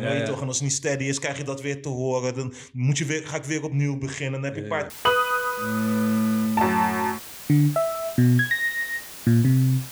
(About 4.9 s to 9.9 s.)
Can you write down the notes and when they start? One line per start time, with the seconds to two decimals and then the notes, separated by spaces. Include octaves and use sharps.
5.05 B4 D#6 F#7
5.61 A2
6.57 F#2 A5
7.50 D3
7.76 E5
8.18 B2
8.39 G#6
8.51 A#6
9.27 A#2
9.45 C3